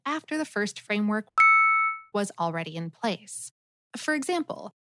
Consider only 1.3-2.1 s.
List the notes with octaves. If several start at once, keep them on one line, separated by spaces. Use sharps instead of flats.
E6 C#7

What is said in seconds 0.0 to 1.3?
after the first framework